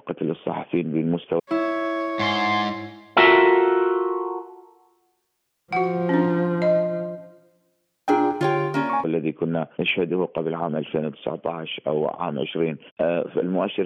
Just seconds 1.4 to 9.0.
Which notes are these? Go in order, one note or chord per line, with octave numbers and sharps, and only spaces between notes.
E4 C#5
G#2 G#5 C6
F4 F#4 A4 A#4 E5
F3 F#4 F#5
C#4 D4
D#5
A#2 D4 F4 G#4 G5
D3 F4 G4 C#5 G5
A#3 C#4 D5
G#5 C#6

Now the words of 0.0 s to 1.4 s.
قتل الصحفيين بالمستوى